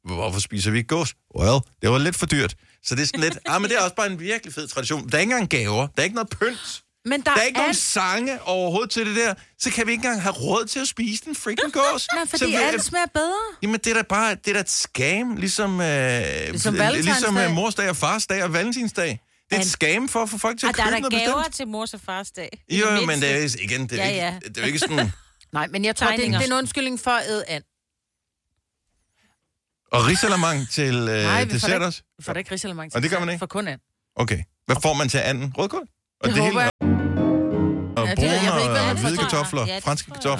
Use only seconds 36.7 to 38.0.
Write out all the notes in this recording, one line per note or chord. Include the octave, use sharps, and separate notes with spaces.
F#2 D3 F#3 A#3 D4
D4
C3 F3 A3 D#4
F#2 D#3 G#3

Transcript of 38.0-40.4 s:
og brune jeg ved ikke, hvad og man får hvide til- kartofler, Ja, franske kartofler,